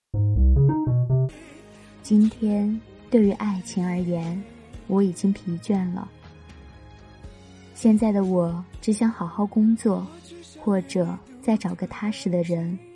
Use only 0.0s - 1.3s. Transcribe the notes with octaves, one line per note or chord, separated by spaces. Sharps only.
G#2
C2
C#3
D#4
B2
C3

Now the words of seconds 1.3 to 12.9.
今天对于爱情而言。我已经疲倦了。现在的我只想好好工作，或者再找个踏实的人，